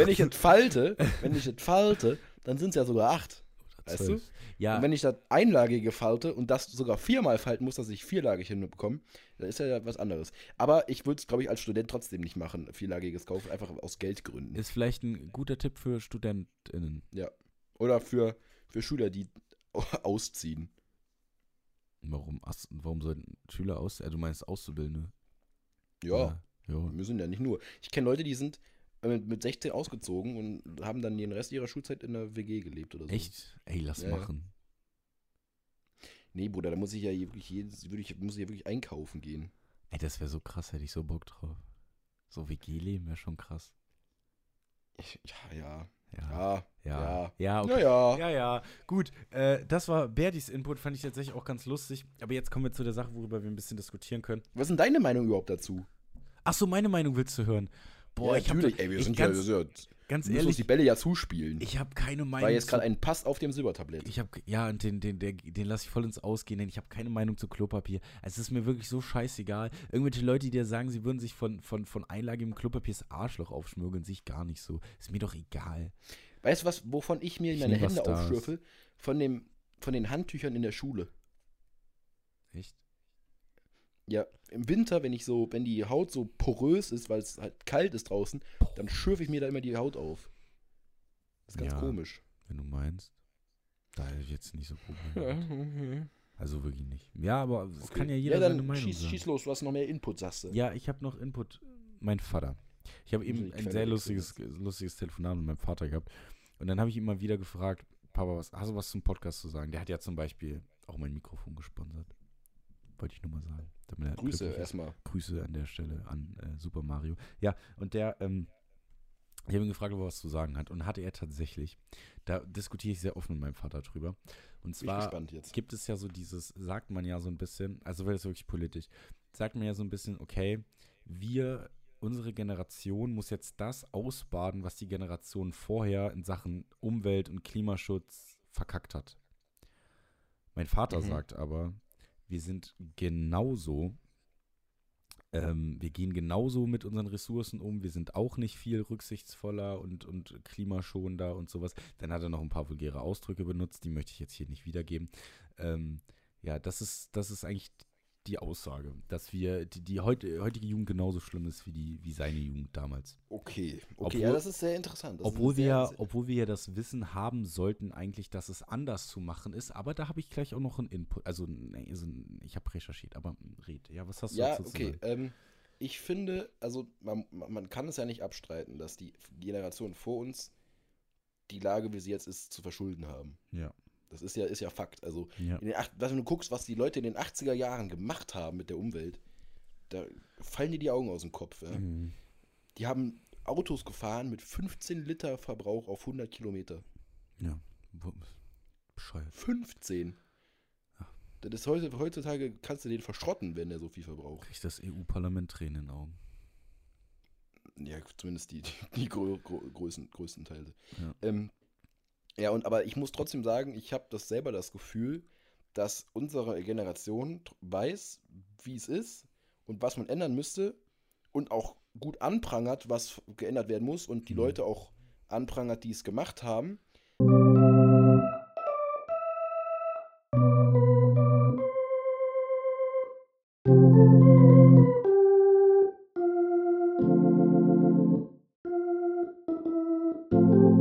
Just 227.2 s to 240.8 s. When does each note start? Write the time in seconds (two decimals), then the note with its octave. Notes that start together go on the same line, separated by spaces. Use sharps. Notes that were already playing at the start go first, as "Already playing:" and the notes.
Already playing: B2 G3 C4
227.28 D5
227.56 E5
228.57 E5
228.67 D5
229.08 E5
230.33 B2 B3 D5
230.75 B4
231.16 D5
231.58 C5
233.65 C3 F3 C4 G4
233.93 A4
234.22 C5
234.38 B4
234.50 C5
234.77 B4
235.05 G4
236.16 F4
236.99 D3 F3 A3 C4
238.65 F4
239.48 E4
239.65 E4
240.31 A2 F3 A3 C4 F4
240.53 G4